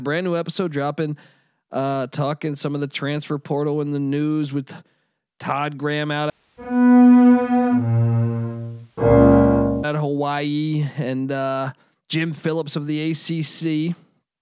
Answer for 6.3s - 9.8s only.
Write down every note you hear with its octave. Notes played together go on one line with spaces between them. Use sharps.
B3
A#2
C#2 A#2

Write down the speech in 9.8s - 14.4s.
at Hawaii and uh, Jim Phillips of the ACC